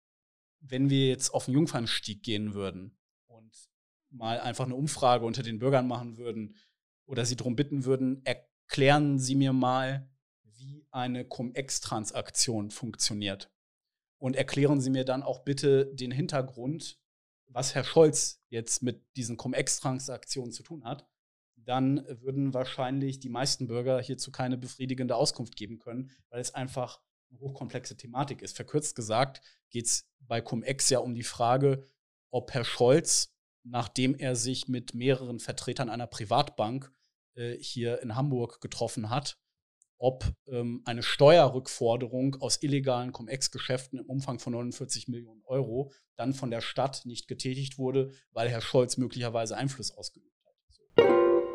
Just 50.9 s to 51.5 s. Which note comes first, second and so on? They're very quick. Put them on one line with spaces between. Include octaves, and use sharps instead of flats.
A#4 C#5 G4 B4 F4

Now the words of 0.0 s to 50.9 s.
wenn wir jetzt auf den Jungfernstieg gehen würden und mal einfach eine Umfrage unter den Bürgern machen würden oder sie darum bitten würden, erklären Sie mir mal, wie eine Cum-Ex-Transaktion funktioniert. Und erklären Sie mir dann auch bitte den Hintergrund, was Herr Scholz jetzt mit diesen Cum-Ex-Transaktionen zu tun hat. Dann würden wahrscheinlich die meisten Bürger hierzu keine befriedigende Auskunft geben können, weil es einfach eine hochkomplexe Thematik ist. Verkürzt gesagt geht es bei Cum-Ex ja um die Frage, ob Herr Scholz, nachdem er sich mit mehreren Vertretern einer Privatbank äh, hier in Hamburg getroffen hat, ob ähm, eine Steuerrückforderung aus illegalen Cum-Ex-Geschäften im Umfang von 49 Millionen Euro dann von der Stadt nicht getätigt wurde, weil Herr Scholz möglicherweise Einfluss ausgeübt hat.